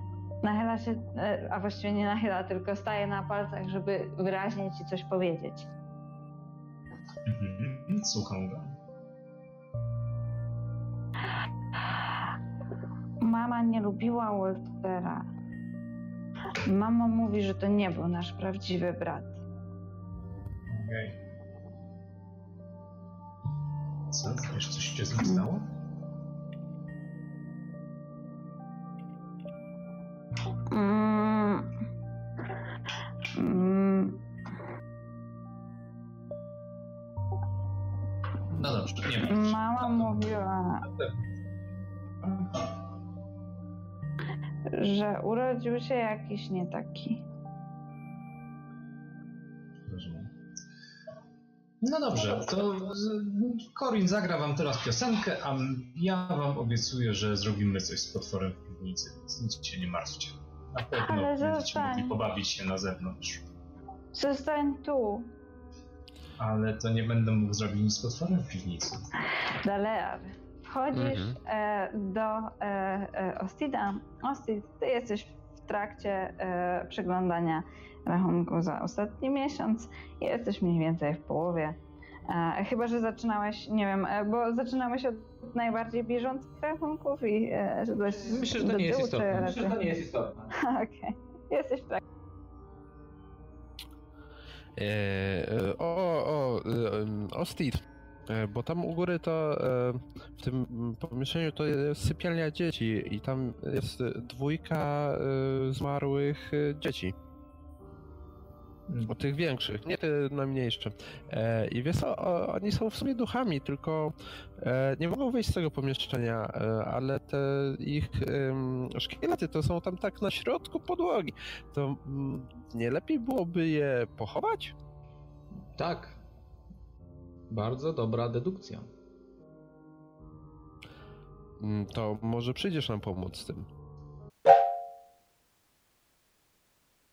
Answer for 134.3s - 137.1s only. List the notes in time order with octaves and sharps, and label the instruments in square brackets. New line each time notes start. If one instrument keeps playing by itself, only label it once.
[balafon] A#4 C#5 F5 G5